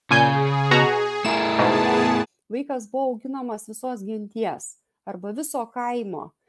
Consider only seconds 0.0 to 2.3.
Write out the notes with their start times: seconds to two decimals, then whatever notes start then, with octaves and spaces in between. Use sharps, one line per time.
0.11 A#2 C#3 G#4 G#5 G6
0.71 B2 F#4 A#5
1.25 A3 E4 A#4 A5 E7
1.59 G#2 B2 B3 G#4 A5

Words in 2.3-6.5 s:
vaikas buvo auginamas visos genties arba viso kaimo